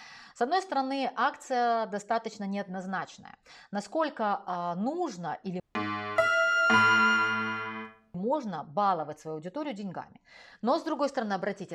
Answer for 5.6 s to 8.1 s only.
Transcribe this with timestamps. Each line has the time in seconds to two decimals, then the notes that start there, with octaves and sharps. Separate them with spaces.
5.75 G#2
6.18 E5 F6
6.70 A2 B5